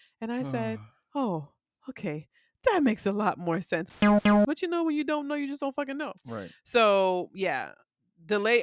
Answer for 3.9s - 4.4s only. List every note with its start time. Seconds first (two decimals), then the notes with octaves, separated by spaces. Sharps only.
4.02 G#3
4.25 G#3